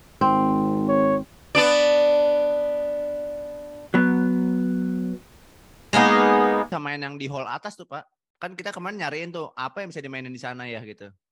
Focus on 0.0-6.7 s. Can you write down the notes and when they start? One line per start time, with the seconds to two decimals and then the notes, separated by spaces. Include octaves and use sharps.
0.21 G#1 C4
0.89 C#5
1.55 B3 D4 D5
3.94 F#3 B3
5.93 G#3 A#3 B3 D#4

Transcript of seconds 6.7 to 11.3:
bisa main yang di hall atas tuh, Pak. Kan kita kemarin nyariin tuh apa yang bisa dimainin di sana ya gitu.